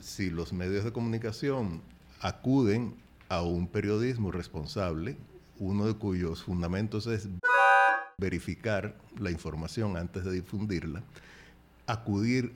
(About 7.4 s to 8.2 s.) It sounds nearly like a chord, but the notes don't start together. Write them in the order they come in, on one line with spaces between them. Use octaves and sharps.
B4 D#6 C#5 G5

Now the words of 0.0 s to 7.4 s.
si los medios de comunicación acuden a un periodismo responsable, uno de cuyos fundamentos es